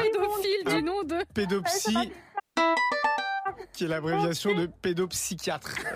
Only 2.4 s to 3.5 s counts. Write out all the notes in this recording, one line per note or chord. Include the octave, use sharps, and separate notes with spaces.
E4
B5
D5
A5
G5